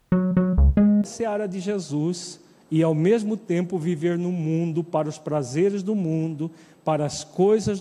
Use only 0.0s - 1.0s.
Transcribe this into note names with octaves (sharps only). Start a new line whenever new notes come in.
F#3
F#3
C#2
G#3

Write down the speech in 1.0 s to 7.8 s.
seara de Jesus e ao mesmo tempo viver no mundo para os prazeres do mundo, para as coisas